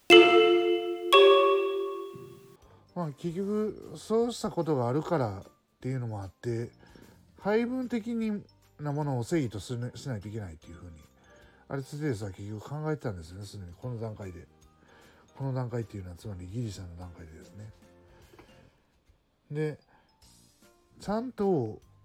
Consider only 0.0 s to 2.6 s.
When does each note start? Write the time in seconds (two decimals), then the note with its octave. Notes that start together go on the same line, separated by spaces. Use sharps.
0.10 F4 A4 C7 E7
1.13 G4 C#5 C#6